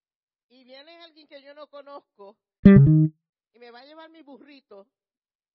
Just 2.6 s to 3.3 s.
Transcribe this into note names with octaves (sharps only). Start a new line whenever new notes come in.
G3
C#3
D#3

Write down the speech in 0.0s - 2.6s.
y viene alguien que yo no conozco